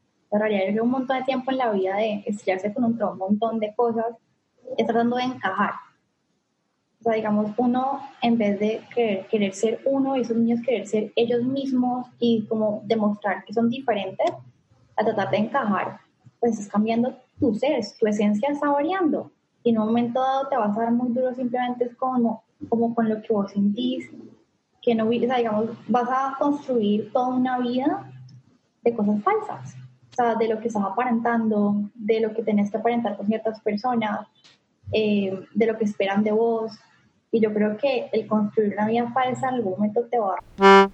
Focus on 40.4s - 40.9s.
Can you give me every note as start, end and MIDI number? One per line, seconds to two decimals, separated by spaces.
40.61 40.81 55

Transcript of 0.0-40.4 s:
Te ahorraría un montón de tiempo en la vida de estudiarse con un montón de cosas, y tratando de encajar. O sea, digamos, uno, en vez de querer, ser uno esos niños querer ser ellos mismos y como demostrar que son diferentes, a tratar de encajar, pues es cambiando tu ser, tu esencia está variando. Y en un momento dado te vas a dar muy duro, simplemente es como, como con lo que vos sentís, que no, o sea, digamos, vas a construir toda una vida de cosas falsas. O sea, de lo que estás aparentando, de lo que tenés que aparentar con ciertas personas, eh, de lo que esperan de vos. Y yo creo que el construir una vida falsa en algún momento te va a